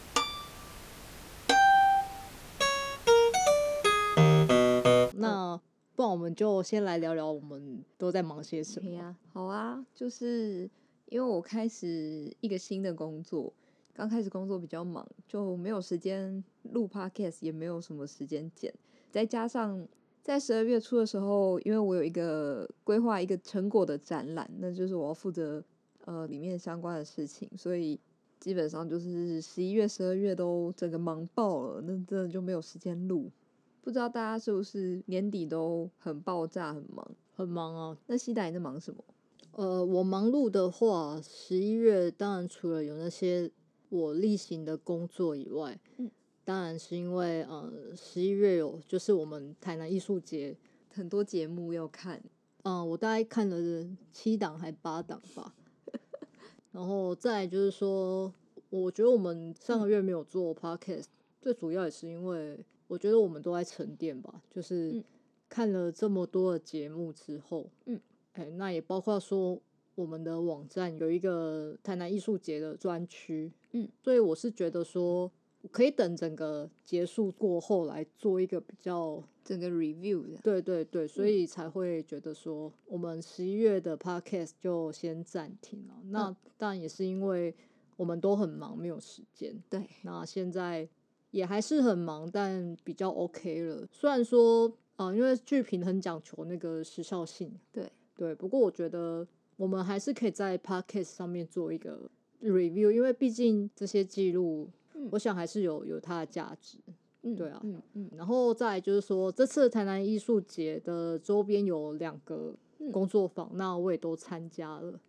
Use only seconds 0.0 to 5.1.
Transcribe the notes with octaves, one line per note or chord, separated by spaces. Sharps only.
D6
G5
C#5
A#4
F#5
D5
G#4
D#2
B2
B2